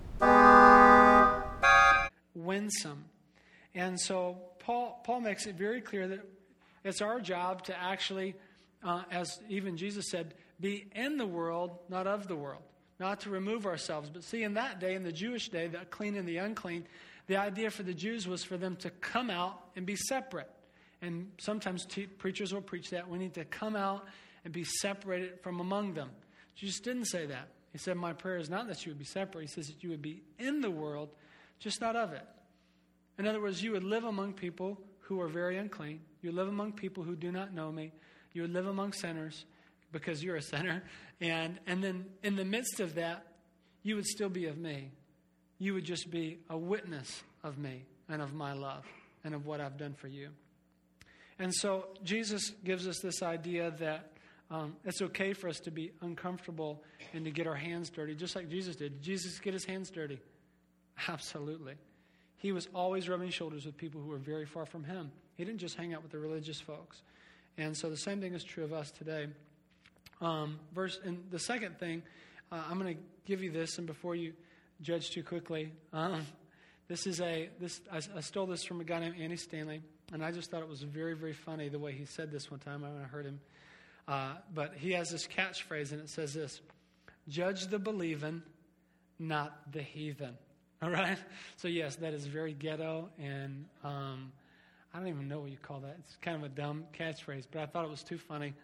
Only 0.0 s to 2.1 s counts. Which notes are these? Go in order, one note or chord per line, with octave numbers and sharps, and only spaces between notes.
G#3 B3 G4
C#5 F5 G5 D#6